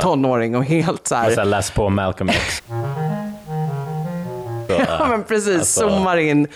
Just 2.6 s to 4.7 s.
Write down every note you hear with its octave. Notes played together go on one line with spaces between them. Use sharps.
A#2
C#3
D#3
G#3
D#3
C#3
D#3
F3
B2
A#2